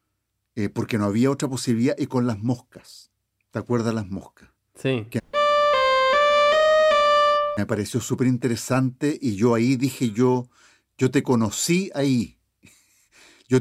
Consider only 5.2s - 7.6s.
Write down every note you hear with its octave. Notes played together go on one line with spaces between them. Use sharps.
D5
C5
D5
D#5
D5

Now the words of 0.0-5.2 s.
eh, porque no había otra posibilidad, y con las moscas. ¿Te acuerdas las moscas? Sí. Que